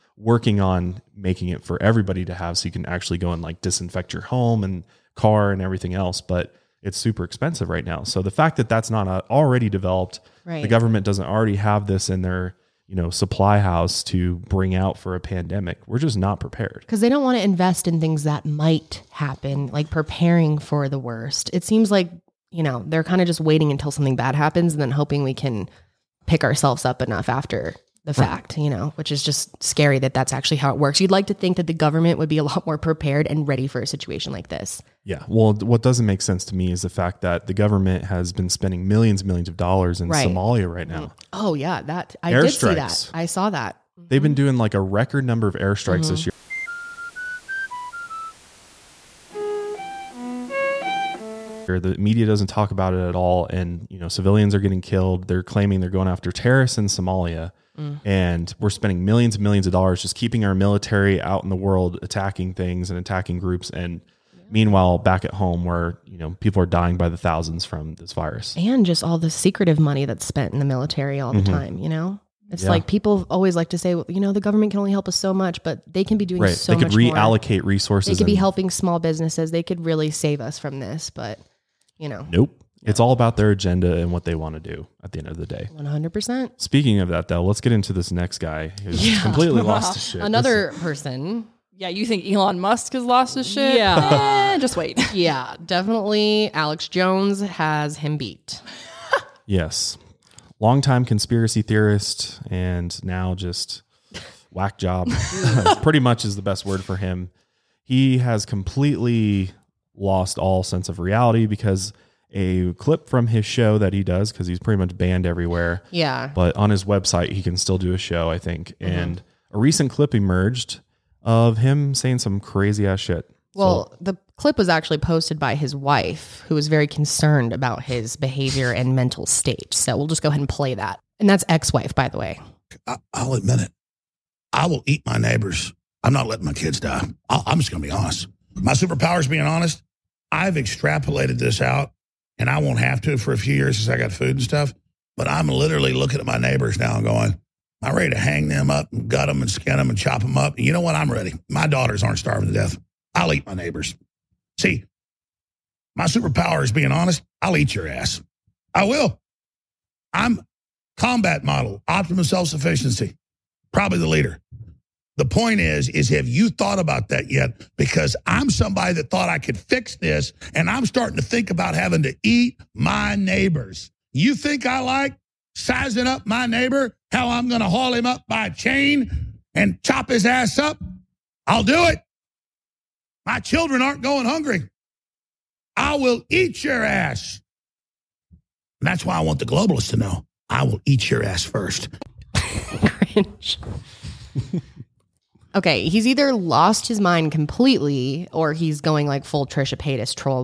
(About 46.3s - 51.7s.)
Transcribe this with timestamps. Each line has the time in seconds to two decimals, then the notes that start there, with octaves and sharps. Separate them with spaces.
46.50 C7
46.67 F6
46.97 F6
47.16 F#6
47.49 G6
47.71 B5
47.93 F6
48.09 E6
49.33 G#4
49.78 G5
50.14 B3
50.52 C#5
50.85 G5
51.18 A3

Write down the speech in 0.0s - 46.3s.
working on making it for everybody to have so you can actually go and like disinfect your home and car and everything else, but it's super expensive right now. So the fact that that's not uh, already developed, the government doesn't already have this in their you know supply house to bring out for a pandemic. We're just not prepared. because they don't want to invest in things that might happen, like preparing for the worst. It seems like, you know, they're kind of just waiting until something bad happens and then hoping we can pick ourselves up enough after the fact, you know, which is just scary that that's actually how it works. You'd like to think that the government would be a lot more prepared and ready for a situation like this. Yeah. Well, what doesn't make sense to me is the fact that the government has been spending millions and millions of dollars in Right. Somalia right now. Mm-hmm. Oh yeah, that I did see that. I saw that. They've been mm-hmm. doing like a record number of airstrikes this mm-hmm.